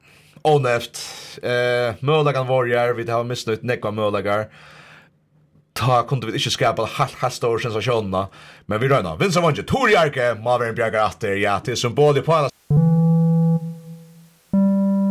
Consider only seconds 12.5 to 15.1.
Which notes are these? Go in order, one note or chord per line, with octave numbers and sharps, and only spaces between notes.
D3
E3
G3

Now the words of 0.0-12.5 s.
Åneft. Eh, mølagan varjer, vi har misnøyt nekva mølagar ta kunde vi inte skapa halv halv stor sensation men vi röna Vincent Vange Tori Arke Maverick Bjargar efter ja till symbol på alla